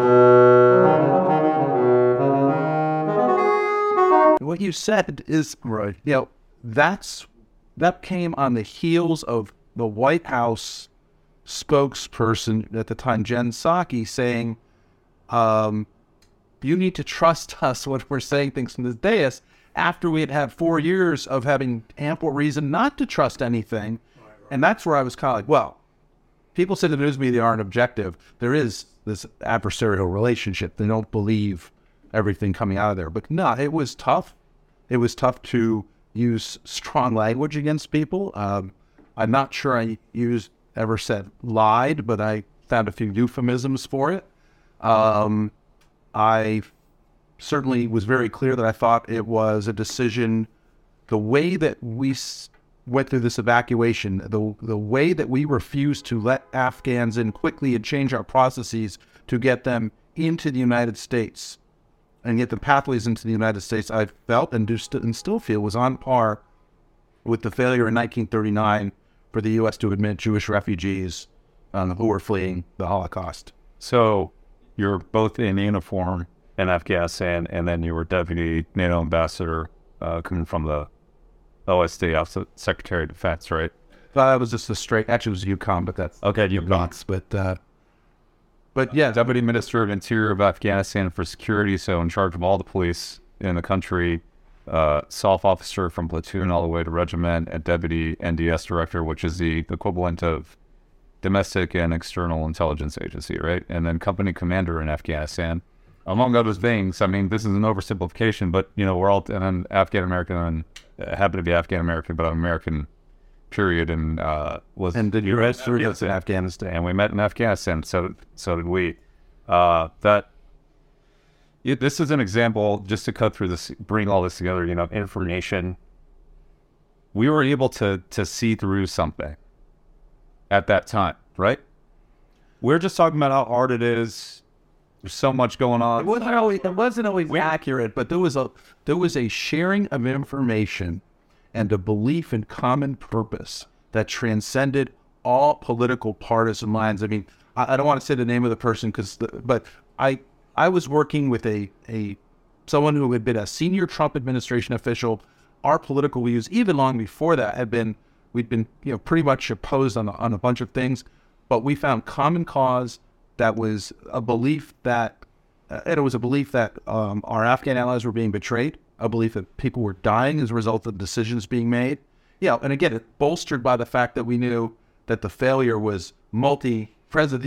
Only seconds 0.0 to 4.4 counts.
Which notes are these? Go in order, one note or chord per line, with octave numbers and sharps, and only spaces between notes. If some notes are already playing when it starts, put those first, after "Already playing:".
Already playing: B2
F#3
D#3
C#3
F#3
F#3
D#3
D#3
C#3
B2
C#3
C#3
D#3
G#3
B3
F#4
G#4
F#4
D#4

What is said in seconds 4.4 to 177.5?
What you said is right. You know, that's that came on the heels of the White House spokesperson at the time, Jen Psaki, saying, um, "You need to trust us when we're saying things from the dais." After we had had four years of having ample reason not to trust anything, and that's where I was kind of like, "Well, people say the news media aren't objective. There is this adversarial relationship. They don't believe everything coming out of there. But no, it was tough. It was tough to use strong language against people. Um, I'm not sure I used ever said lied, but I found a few euphemisms for it. Um, I certainly was very clear that I thought it was a decision. The way that we went through this evacuation, the the way that we refused to let Afghans in quickly and change our processes to get them into the United States and get the pathways into the United States, I felt and do st- and still feel was on par with the failure in 1939 for the U.S. to admit Jewish refugees um, who were fleeing the Holocaust. So you're both in uniform in Afghanistan, and then you were deputy NATO ambassador uh, coming from the OSD, Office Secretary of Defense, right? That was just a straight. Actually, it was UConn, but that's Okay, gone. But uh, But yeah, Deputy Minister of Interior of Afghanistan for security, so in charge of all the police in the country, uh, SOF officer from platoon all the way to regiment, and Deputy NDS Director, which is the equivalent of domestic and external intelligence agency, right? And then company commander in Afghanistan, among other things. I mean, this is an oversimplification, but you know, we're all and then Afghan American and uh, happen to be Afghan American, but I'm American. Period, and uh, was and did your service in Afghanistan? and we met in Afghanistan. So so did we. Uh, that it, this is an example just to cut through this, bring all this together. You know, information. We were able to to see through something at that time, right? We're just talking about how hard it is. There's so much going It on. wasn't always, it wasn't always accurate, but there was a there was a sharing of information and a belief in common purpose that transcended all political partisan lines. I mean, I, I don't want to say the name of the person because, but I I was working with a a someone who had been a senior Trump administration official. Our political views, even long before that, had been we'd been you know pretty much opposed on a, on a bunch of things, but we found common cause that was a belief that uh, and it was a belief that um, our Afghan allies were being betrayed, a belief that people were dying as a result of decisions being made. Yeah, and again, it bolstered by the fact that we knew that the failure was multi-president.